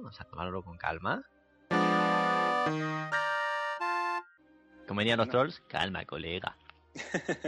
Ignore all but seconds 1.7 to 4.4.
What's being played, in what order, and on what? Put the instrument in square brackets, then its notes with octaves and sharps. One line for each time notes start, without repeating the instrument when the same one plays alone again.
[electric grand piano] F3 G#3 D4 [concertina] B3 D5
[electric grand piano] D#3
[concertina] D#5
[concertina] D5 A#5 [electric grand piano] F6 G6 A#6
[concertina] F4 A5